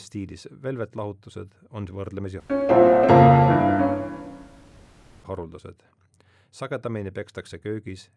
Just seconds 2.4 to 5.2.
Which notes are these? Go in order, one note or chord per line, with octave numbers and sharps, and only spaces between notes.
C#4
C2 A#2 F3 C4
C4
F2 C#3 F3 A#3
G2 E3
C#4